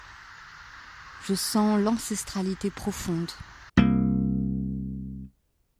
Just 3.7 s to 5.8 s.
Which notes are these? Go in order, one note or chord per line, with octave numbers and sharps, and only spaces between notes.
C2 A#3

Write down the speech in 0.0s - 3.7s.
Je sens l'ancestralité profonde,